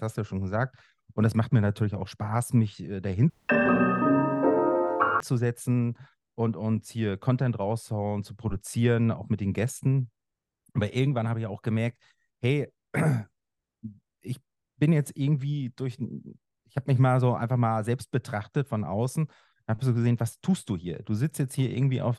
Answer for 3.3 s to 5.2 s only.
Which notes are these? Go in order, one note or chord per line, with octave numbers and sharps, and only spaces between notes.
D#2 C3 D5 G6 A6 E7
B2 F#3 D#6
C#3 D#4
D#4 F4 A4 C5
C#6 D#6 F6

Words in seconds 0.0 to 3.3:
hast du schon gesagt. Und das macht mir natürlich auch Spaß, mich äh, dahin